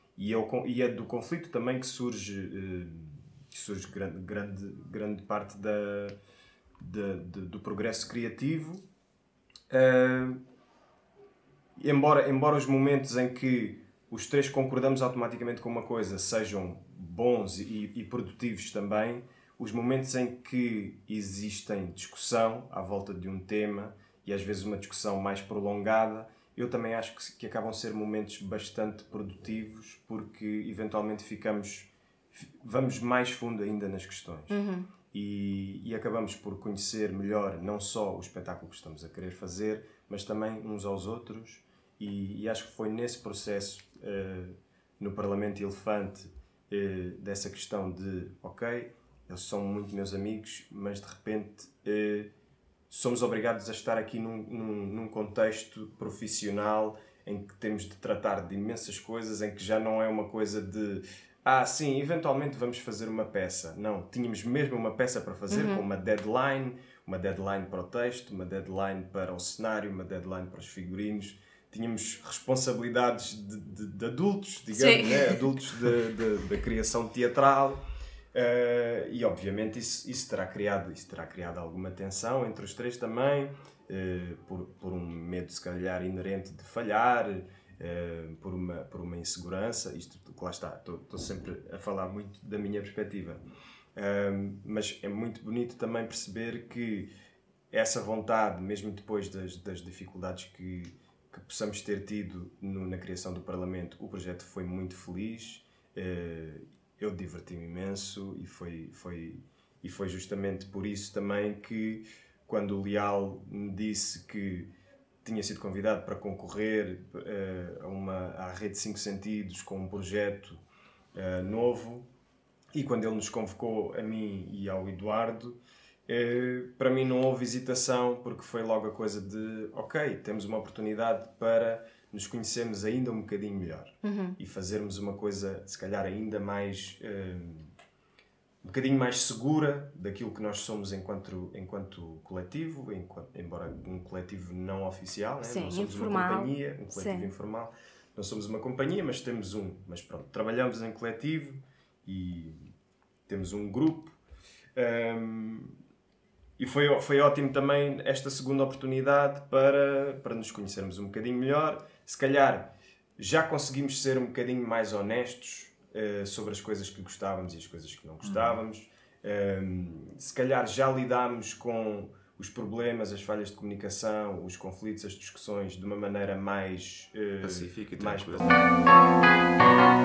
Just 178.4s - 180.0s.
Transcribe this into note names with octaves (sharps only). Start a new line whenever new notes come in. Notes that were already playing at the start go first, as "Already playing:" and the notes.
Already playing: F2 F3 B3
D5 F#5
F2 F3 B3 A4 C#5
G#4 B4
B2 F#3 B3 D4 F#4
C#4 F4